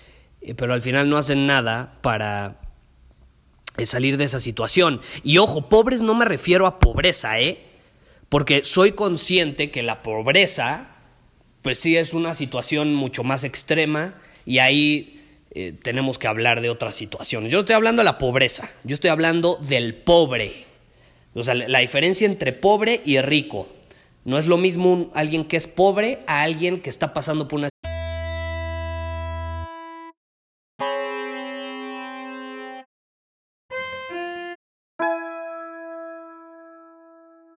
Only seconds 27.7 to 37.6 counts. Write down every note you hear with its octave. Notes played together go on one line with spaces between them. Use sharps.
E2 E4
C4 G#4 C#5 B5
C5
F4
E4 G#5